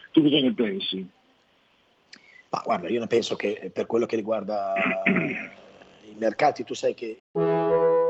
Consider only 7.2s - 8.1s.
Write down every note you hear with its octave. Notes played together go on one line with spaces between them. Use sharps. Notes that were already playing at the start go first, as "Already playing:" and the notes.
E3 G#4
B4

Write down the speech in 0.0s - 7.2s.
Tu cosa ne pensi? Ma guarda, io ne penso che per quello che riguarda i mercati, tu sai che